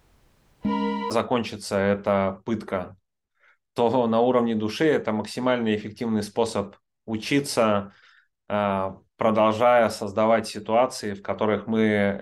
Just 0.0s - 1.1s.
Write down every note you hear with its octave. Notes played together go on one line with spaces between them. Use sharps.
G#3 C#4 A#4 B5